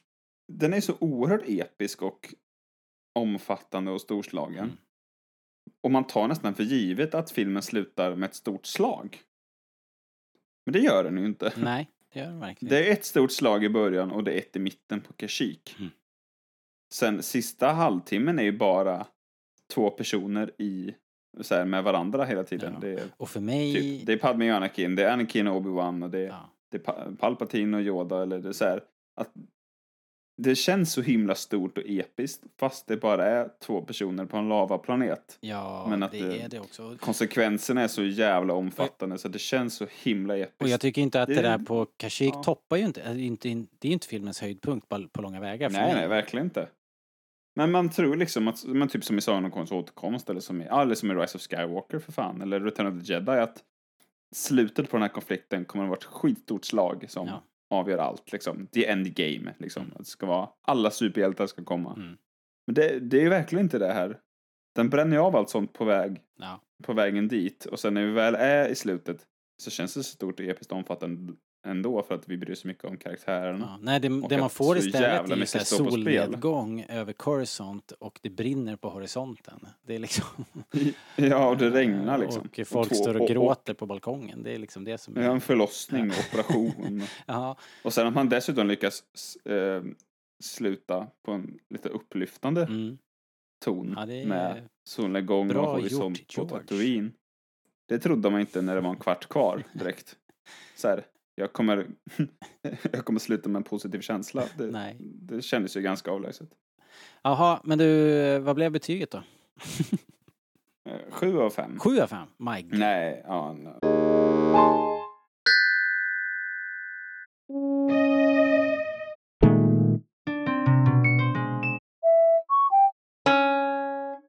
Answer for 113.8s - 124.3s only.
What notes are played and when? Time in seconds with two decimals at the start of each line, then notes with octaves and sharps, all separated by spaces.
113.83 D#2 G#4 D#5
114.54 G#5 A5 C6
115.46 F#6 G6 A6 B6
117.51 C#4
117.90 D#5
119.42 A#2 D#3 G#3 A3
120.27 D4
120.46 C4
120.66 C3
120.86 B2
121.04 C#7
121.19 C5
121.35 G#3
121.63 E7
122.03 E5
122.50 C#6
122.71 G5
123.26 C#4